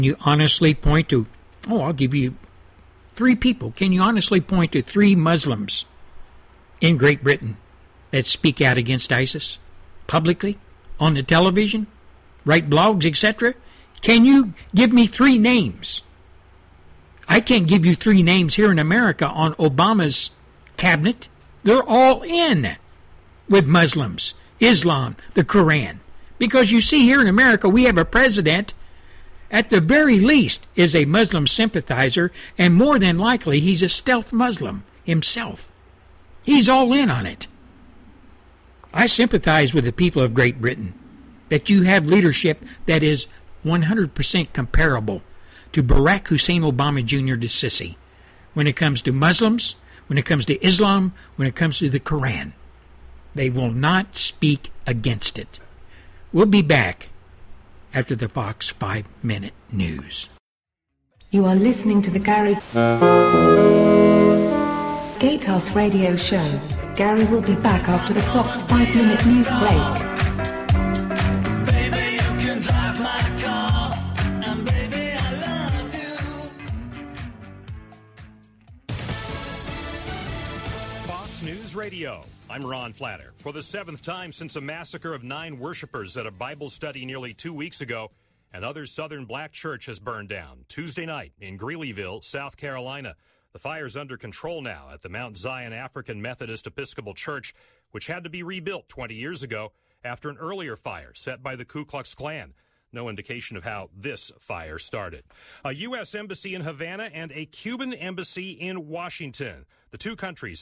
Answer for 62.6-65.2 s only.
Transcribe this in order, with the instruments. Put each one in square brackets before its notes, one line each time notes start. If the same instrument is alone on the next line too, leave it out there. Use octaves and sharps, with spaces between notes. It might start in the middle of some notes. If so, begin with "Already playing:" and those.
[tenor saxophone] A#2
[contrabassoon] F3 [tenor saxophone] G#4
[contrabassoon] E2
[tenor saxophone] G#3
D4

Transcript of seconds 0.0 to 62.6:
you honestly point to, oh, I'll give you three people. Can you honestly point to three Muslims in Great Britain that speak out against ISIS publicly? on the television, write blogs, etc. Can you give me three names? I can't give you three names here in America on Obama's cabinet. They're all in with Muslims. Islam, the Koran. Because you see, here in America, we have a president, at the very least, is a Muslim sympathizer, and more than likely, he's a stealth Muslim himself. He's all in on it. I sympathize with the people of Great Britain that you have leadership that is 100% comparable to Barack Hussein Obama Jr. to Sisi when it comes to Muslims, when it comes to Islam, when it comes to the Quran. They will not speak against it. We'll be back after the Fox 5 Minute News. You are listening to the Gary